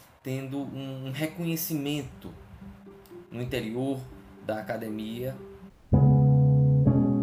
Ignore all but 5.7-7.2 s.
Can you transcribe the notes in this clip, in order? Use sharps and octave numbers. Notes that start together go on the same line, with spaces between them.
E2 C#3 G#3 B3
B2 G#3 C#4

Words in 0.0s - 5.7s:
tendo um reconhecimento no interior da academia